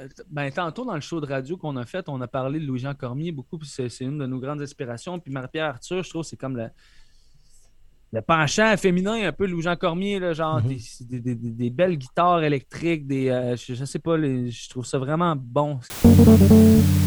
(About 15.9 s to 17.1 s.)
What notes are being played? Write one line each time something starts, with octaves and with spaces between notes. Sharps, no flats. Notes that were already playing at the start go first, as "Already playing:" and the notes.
F#2 D3 A#3
A#3
A3
G3
A3
F#2 D3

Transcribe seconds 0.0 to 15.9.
Ben, tantôt, dans le show de radio qu'on a fait, on a parlé de Louis-Jean Cormier beaucoup, puis c'est une de nos grandes inspirations. Puis Marie-Pierre Arthur, je trouve, c'est comme le, le penchant féminin, un peu Louis-Jean Cormier, là, genre mm-hmm. des, belles guitares électriques, des, euh, je, sais pas, je trouve ça vraiment bon ce